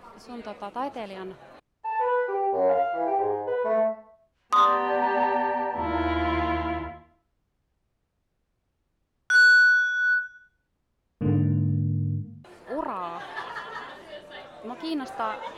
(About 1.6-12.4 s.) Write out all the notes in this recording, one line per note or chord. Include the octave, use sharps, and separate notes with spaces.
A5
B4
G4
F#2
F5
E3
G4
G#2
B4
A3
B3 G4 D5 A5 A#5 C6 D#6
D#2 E4 F4
F#6
G#2 D3 A#3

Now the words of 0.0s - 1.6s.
sun tota, taiteilijan